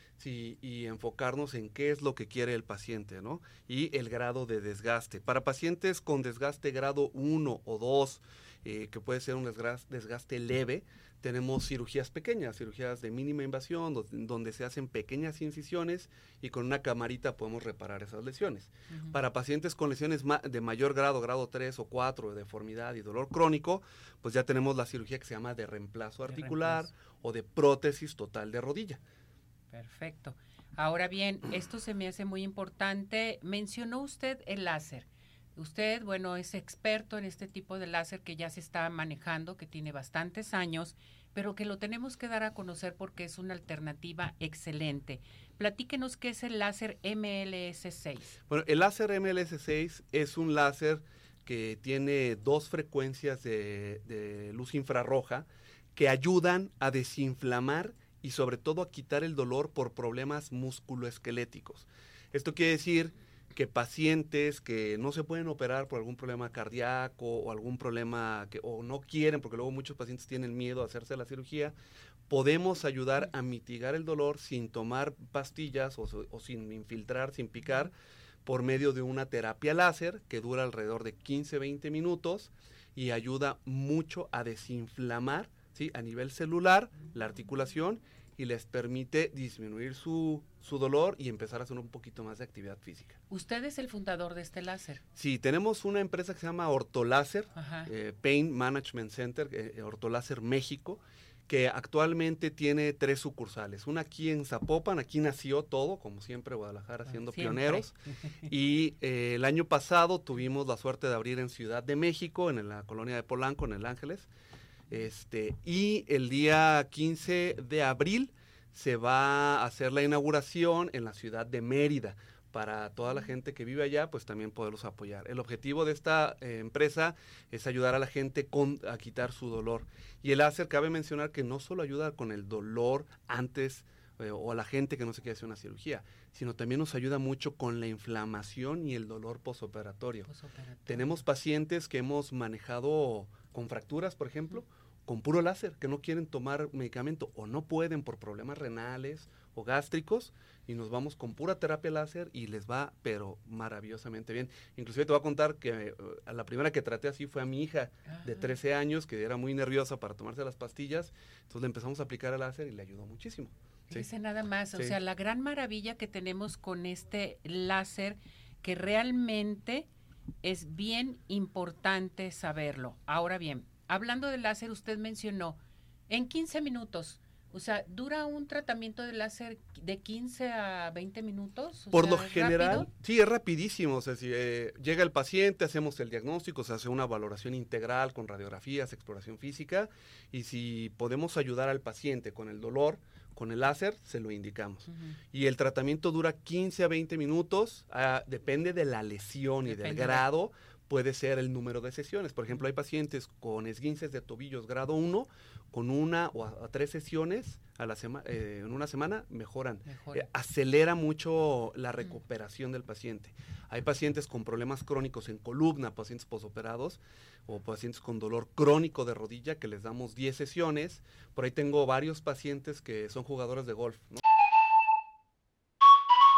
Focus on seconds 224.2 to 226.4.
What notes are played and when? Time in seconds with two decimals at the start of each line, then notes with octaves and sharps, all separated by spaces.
224.24 A5
224.38 G#5
224.51 A5
225.81 C#6
226.09 B5
226.20 C#6